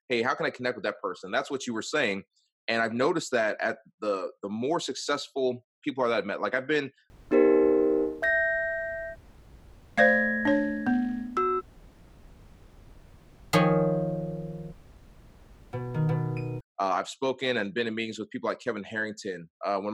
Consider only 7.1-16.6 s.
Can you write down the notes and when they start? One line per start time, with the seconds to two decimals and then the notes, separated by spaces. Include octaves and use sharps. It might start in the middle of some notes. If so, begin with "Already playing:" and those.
7.31 B3 D#4 G4 A#4 C5
8.22 E5 G6 A#6
9.98 A3 C5 D5 F5 G#6 A#6
10.45 D4 C#5
10.87 B3
11.37 F#4 E6
13.53 D#3 F3 C#5 G#5
15.73 B2
15.94 D#3
16.09 B2
16.37 D#7